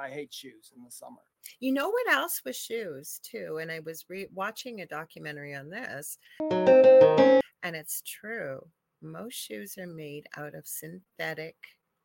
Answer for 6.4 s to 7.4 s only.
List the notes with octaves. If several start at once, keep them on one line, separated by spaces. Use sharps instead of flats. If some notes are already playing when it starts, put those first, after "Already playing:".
Already playing: D#4
F#3
C4
C4
D#3
C4 C#4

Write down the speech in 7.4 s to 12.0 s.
and it's true. Most shoes are made out of synthetic